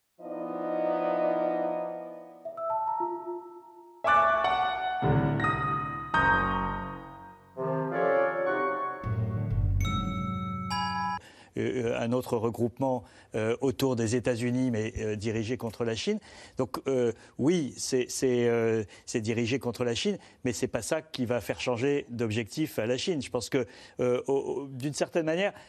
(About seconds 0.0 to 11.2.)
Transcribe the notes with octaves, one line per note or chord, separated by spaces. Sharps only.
F3 B3 D#4 E4 D5 D#5
E5
E6
A5
A#5
F4
E5 G#5 C#6 D6 F#6 A6
F#5
C2 A2 D3
D#6 A#6
F#1 A#5 C#6 D#6 G6
C3 D#3 F3
C#4 F4 G4 A4 C#5 D5
C3 F#3 D#4 G4 F#5 C#6
F#2 A2
D3
F#1
F2 G#2 C3 F#3 E6 C#7
G#5 B5 G#6